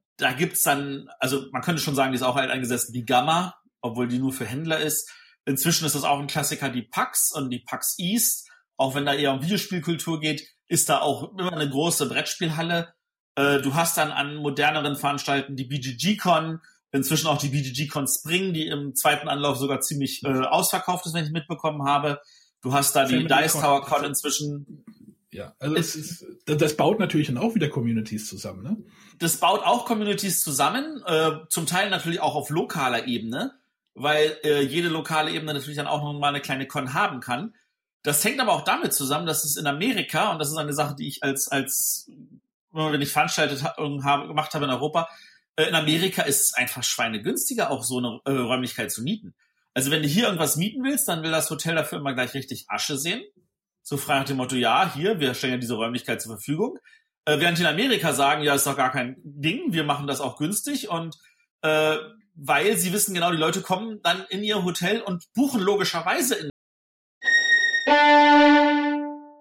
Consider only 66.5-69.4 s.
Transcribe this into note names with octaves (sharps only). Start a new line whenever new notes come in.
A#6
D4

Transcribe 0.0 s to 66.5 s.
da gibt's dann, also man könnte schon sagen, die ist auch eingesetzt, die Gamma, obwohl die nur für Händler ist. Inzwischen ist das auch ein Klassiker, die PAX und die PAX East. Auch wenn da eher um Videospielkultur geht, ist da auch immer eine große Brettspielhalle. Äh, du hast dann an moderneren Veranstalten die BGG-Con, inzwischen auch die BGG-Con Spring, die im zweiten Anlauf sogar ziemlich äh, ausverkauft ist, wenn ich mitbekommen habe. Du hast da die Dice Tower Con inzwischen ja, also es, es ist, das baut natürlich dann auch wieder Communities zusammen, ne? Das baut auch Communities zusammen, äh, zum Teil natürlich auch auf lokaler Ebene, weil äh, jede lokale Ebene natürlich dann auch noch mal eine kleine Con haben kann. Das hängt aber auch damit zusammen, dass es in Amerika, und das ist eine Sache, die ich als, als wenn ich veranstaltet habe, gemacht habe in Europa, äh, in Amerika ist es einfach schweinegünstiger, auch so eine äh, Räumlichkeit zu mieten. Also wenn du hier irgendwas mieten willst, dann will das Hotel dafür immer gleich richtig Asche sehen so frei nach dem Motto, ja, hier, wir stellen ja diese Räumlichkeit zur Verfügung. Äh, während in Amerika sagen, ja, ist doch gar kein Ding, wir machen das auch günstig und äh, weil sie wissen genau, die Leute kommen dann in ihr Hotel und buchen logischerweise in